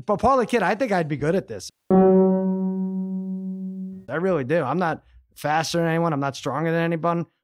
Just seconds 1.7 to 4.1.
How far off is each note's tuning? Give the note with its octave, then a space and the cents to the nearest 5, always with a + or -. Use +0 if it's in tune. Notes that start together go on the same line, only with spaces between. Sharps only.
F#3 +35